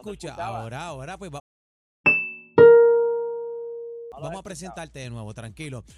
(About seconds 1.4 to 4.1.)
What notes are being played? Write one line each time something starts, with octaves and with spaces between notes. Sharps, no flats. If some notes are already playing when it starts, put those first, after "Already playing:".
E7
A#4